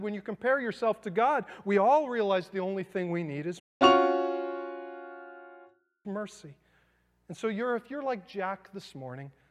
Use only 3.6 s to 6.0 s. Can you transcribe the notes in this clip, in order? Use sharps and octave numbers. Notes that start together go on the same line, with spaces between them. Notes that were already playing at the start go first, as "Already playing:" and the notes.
C#4 F4 F#4 C#6 F7